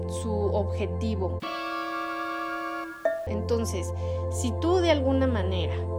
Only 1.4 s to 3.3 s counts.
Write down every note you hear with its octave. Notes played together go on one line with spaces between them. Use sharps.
E4 C#5 D5 E5 F5 D6 F6 G#6
E5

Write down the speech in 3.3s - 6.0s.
Entonces, si tú de alguna manera